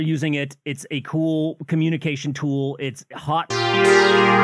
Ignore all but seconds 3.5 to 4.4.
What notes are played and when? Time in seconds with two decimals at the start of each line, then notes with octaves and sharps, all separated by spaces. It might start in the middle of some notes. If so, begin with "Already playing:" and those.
Already playing: A#2 F4 G4
3.74 G3
3.84 G#4 A#4
4.04 G3